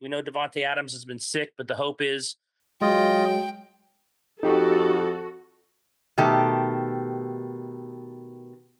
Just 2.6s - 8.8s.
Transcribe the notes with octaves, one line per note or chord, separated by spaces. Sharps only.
F#3 G#3 F4 D#5 G5
F2 D#4 F#4 G4 A4
B2 D#3 A3 G4 A5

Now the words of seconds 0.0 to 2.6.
We know Davante Adams has been sick, but the hope is